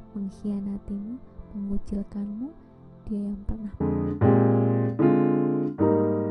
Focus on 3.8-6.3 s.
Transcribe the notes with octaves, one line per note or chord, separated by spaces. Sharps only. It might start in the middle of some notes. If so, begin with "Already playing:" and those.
Already playing: F2 D3 G#3 C4
A#2 G#3 C4 G4
D3 G#3 C4 F4
G#2 G3 A#3 D#4 A#4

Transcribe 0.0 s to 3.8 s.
mengkhianatimu, mengucilkanmu, dia yang pernah